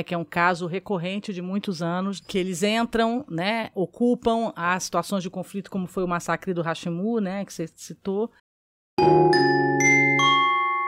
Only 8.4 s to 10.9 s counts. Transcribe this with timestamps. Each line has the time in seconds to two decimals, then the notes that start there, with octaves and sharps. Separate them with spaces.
8.98 D#2 F4 F#4 G#5
9.33 C#3 A6
9.80 C7
10.19 C#6